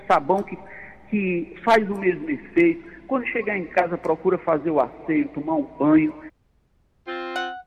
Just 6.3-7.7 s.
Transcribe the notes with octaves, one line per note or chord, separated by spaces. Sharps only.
C4 F4
F#5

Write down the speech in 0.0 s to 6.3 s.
sabão que, que faz o mesmo efeito quando chegar em casa, procura fazer o asseio, tomar um banho,